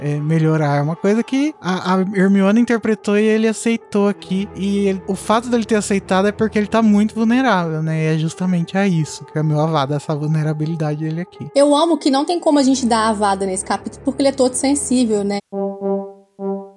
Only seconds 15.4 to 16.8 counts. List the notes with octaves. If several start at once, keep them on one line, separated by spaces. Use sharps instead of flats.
G3
G3
G3